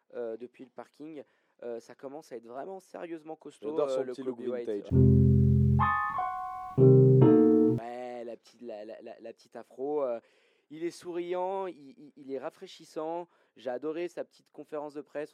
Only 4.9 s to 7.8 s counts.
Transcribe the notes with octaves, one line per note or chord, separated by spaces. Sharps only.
F2 C3 G#3
G#5 A5 C6 C#6 D#6 A6
F#5 C6 C#6
C3 D#3 G3
B2 A#3 D#4 F#4 A4